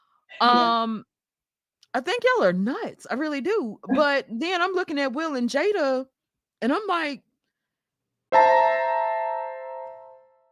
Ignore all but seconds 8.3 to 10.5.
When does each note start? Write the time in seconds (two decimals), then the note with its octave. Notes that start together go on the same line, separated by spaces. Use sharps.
8.32 C5 E5 A5 A#5